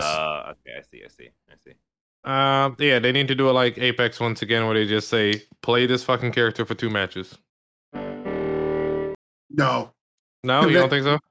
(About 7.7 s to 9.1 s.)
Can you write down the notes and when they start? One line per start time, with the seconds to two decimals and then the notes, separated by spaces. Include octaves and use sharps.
7.94 G1 D3
8.25 D#1 G3